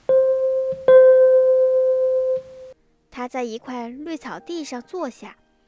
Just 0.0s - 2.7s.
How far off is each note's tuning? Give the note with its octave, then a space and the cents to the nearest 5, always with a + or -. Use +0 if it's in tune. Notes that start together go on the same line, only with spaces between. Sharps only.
C5 +5
C5 -20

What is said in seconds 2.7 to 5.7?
她在一块绿草地上坐下，